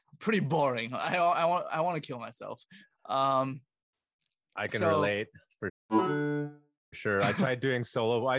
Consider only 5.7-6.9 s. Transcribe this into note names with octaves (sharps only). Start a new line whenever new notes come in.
A2
F#3
D3